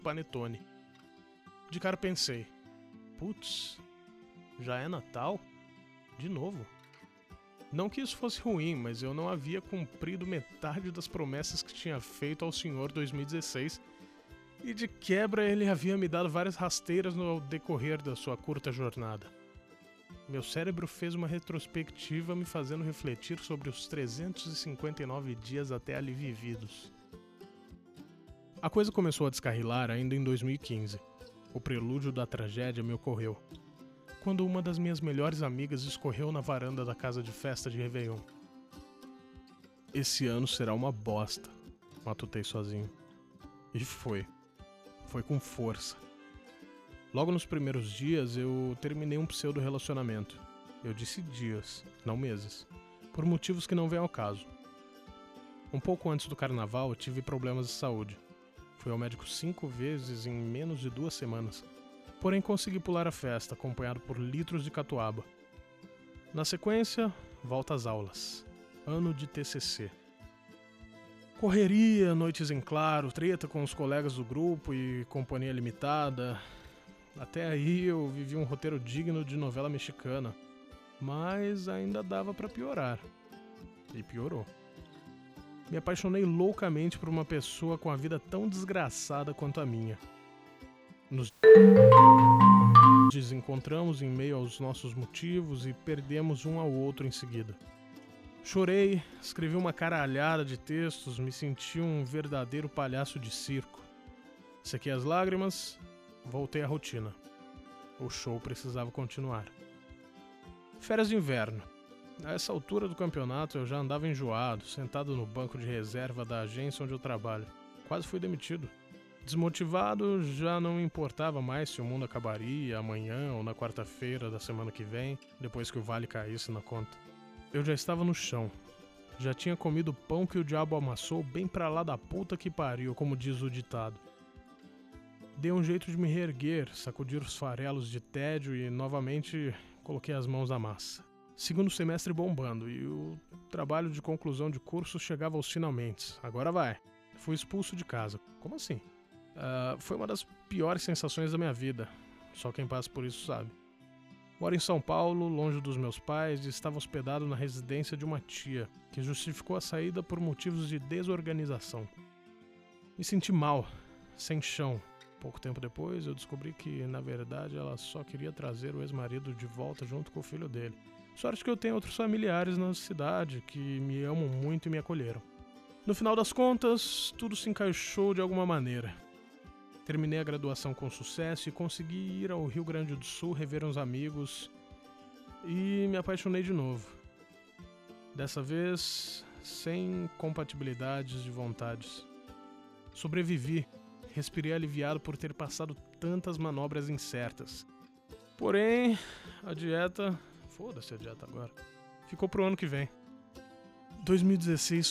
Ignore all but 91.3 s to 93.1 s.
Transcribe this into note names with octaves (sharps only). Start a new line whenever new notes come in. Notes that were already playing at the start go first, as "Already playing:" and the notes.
A4
G3 A#4
A#2 C5
C6
C4 A#5
A#2 A#5
G3 C6
A#2
D6
C4 C6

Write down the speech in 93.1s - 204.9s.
desencontramos em meio aos nossos motivos e perdemos um ao outro em seguida. Chorei, escrevi uma caralhada de textos, me senti um verdadeiro palhaço de circo. Sequei as lágrimas, voltei à rotina. O show precisava continuar. Férias de inverno. A essa altura do campeonato eu já andava enjoado, sentado no banco de reserva da agência onde eu trabalho. Quase fui demitido. Desmotivado, já não importava mais se o mundo acabaria amanhã ou na quarta-feira da semana que vem, depois que o vale caísse na conta. Eu já estava no chão. Já tinha comido pão que o diabo amassou bem pra lá da puta que pariu, como diz o ditado. Dei um jeito de me reerguer, sacudir os farelos de tédio e novamente coloquei as mãos na massa segundo semestre bombando e o trabalho de conclusão de curso chegava aos finalmente. Agora vai. Fui expulso de casa. Como assim? Uh, foi uma das piores sensações da minha vida. Só quem passa por isso sabe. Moro em São Paulo, longe dos meus pais, e estava hospedado na residência de uma tia, que justificou a saída por motivos de desorganização. Me senti mal, sem chão. Pouco tempo depois, eu descobri que, na verdade, ela só queria trazer o ex-marido de volta junto com o filho dele. Sorte que eu tenho outros familiares na cidade que me amam muito e me acolheram. No final das contas, tudo se encaixou de alguma maneira. Terminei a graduação com sucesso e consegui ir ao Rio Grande do Sul rever uns amigos e me apaixonei de novo. Dessa vez, sem compatibilidades de vontades. Sobrevivi, respirei aliviado por ter passado tantas manobras incertas. Porém, a dieta Foda-se a dieta agora. Ficou pro ano que vem. 2016